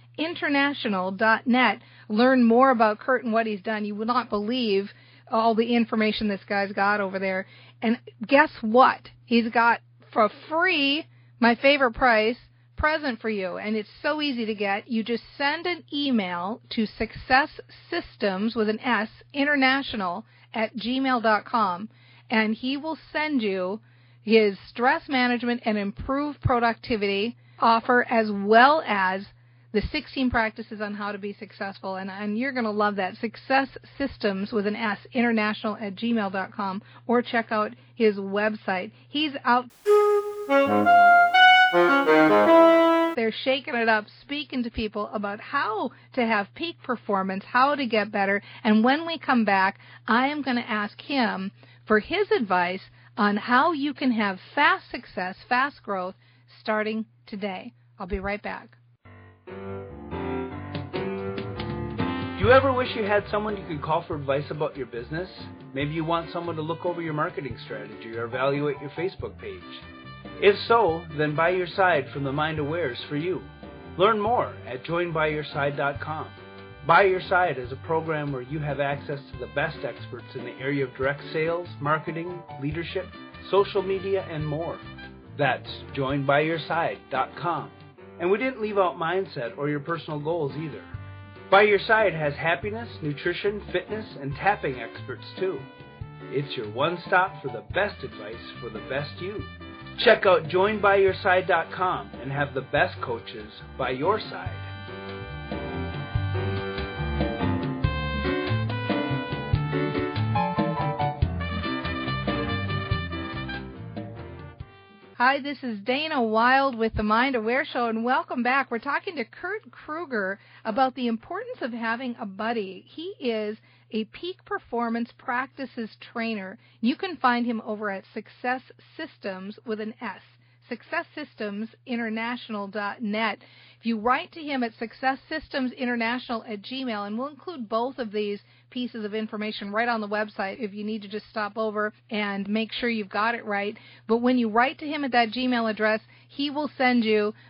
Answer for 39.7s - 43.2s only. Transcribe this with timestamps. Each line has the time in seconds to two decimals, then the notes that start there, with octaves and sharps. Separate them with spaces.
39.87 G#4
40.49 C#4
40.67 G#2
40.85 F5
41.34 F#5
41.73 F3
41.89 C#4
42.06 D#3
42.29 G#2
42.46 E4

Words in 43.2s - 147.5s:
there shaking it up speaking to people about how to have peak performance how to get better and when we come back i am going to ask him for his advice on how you can have fast success fast growth starting today. I'll be right back. Do you ever wish you had someone you could call for advice about your business? Maybe you want someone to look over your marketing strategy or evaluate your Facebook page. If so, then By Your Side from the Mind Aware is for you. Learn more at joinbyyourside.com. By Your Side is a program where you have access to the best experts in the area of direct sales, marketing, leadership, social media, and more. That's joinbyyourside.com. And we didn't leave out mindset or your personal goals either. By Your Side has happiness, nutrition, fitness, and tapping experts too. It's your one stop for the best advice for the best you. Check out joinbyyourside.com and have the best coaches by your side. Hi, this is Dana Wilde with the Mind Aware Show, and welcome back. We're talking to Kurt Kruger about the importance of having a buddy. He is a peak performance practices trainer. You can find him over at Success Systems with an S successsystemsinternational.net. If you write to him at successsystemsinternational at gmail, and we'll include both of these pieces of information right on the website if you need to just stop over and make sure you've got it right. But when you write to him at that Gmail address, he will send you